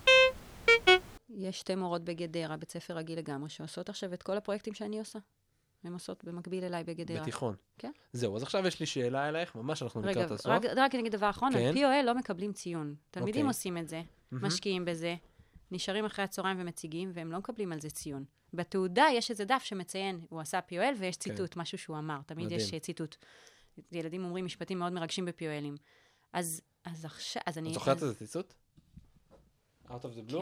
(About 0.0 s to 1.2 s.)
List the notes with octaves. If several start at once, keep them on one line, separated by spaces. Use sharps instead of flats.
C5
A#4
F#4